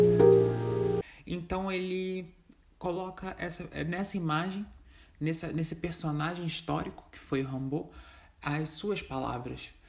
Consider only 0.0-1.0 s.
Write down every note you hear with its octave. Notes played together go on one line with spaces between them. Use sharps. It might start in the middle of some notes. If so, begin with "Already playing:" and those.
Already playing: A#1 G#4
G4 A#4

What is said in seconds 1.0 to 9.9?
Então ele coloca essa, nessa imagem nessa, nesse personagem histórico que foi o Rambo as suas palavras.